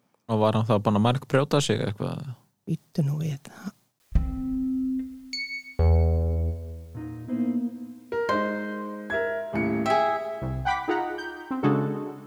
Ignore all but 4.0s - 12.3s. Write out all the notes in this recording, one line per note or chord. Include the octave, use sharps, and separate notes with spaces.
C4
C#7
E2
A#2 D#4
A#3 B3 D#4 E4 C5
A#4
G#3 D#4 C5
A#4 E5 G#6
D#1 A2 C#7
G#4 E5 G5
C2
F#5 G5 B5 D6 B6
D#4 F4 G#4 F#5 A#5
G6
C4
C#3 G#3 D4 F#4 A4